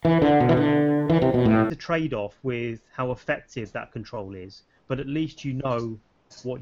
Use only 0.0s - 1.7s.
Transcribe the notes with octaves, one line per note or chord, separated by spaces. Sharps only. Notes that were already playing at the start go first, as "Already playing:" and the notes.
E3
D3
B2
E3
D3
E3
C3
B2
A2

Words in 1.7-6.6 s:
a trade-off with how effective that control is, but at least you know what